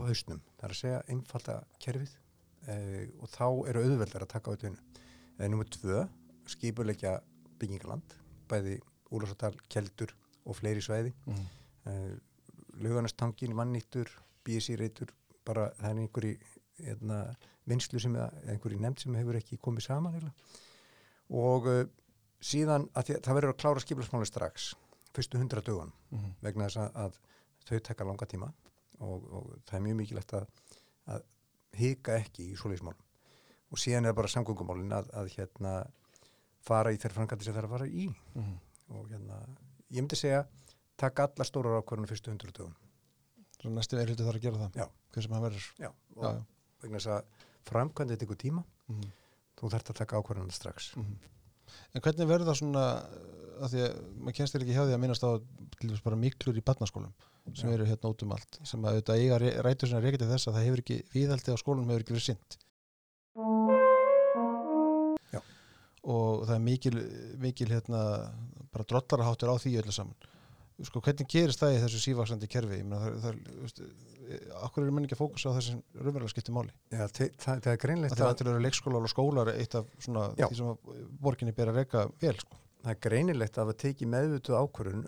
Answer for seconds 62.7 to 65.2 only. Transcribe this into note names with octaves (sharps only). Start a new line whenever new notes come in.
A3
C5
C#5
A#3
D#4